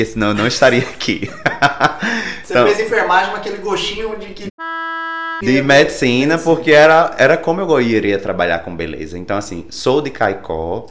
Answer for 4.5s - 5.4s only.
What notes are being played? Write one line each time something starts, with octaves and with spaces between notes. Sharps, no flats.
E4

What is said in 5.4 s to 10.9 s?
De medicina, porque era, era como eu iria trabalhar com beleza. Então, assim, sou de Caicó.